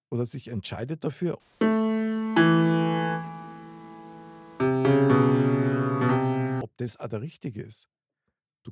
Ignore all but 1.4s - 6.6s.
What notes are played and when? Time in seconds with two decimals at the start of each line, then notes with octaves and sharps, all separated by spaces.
1.61 A3
2.36 E3
4.60 C3
4.85 C#3
5.10 B2
6.01 B2
6.09 C3